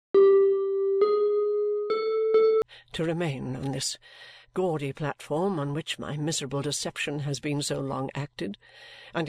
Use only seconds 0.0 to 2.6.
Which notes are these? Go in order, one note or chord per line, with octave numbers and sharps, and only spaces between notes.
G4
G#4
A4
A4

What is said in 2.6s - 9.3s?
to remain on this gaudy platform on which my miserable deception has been so long acted, and